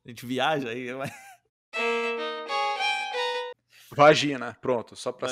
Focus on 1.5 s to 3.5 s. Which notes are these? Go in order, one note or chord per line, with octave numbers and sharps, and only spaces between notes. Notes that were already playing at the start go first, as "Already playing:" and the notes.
A#3 E5
D#4
G#4 C#5
G5 G#5
B4 A#5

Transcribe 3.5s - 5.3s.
Vagina, pronto, só pra É.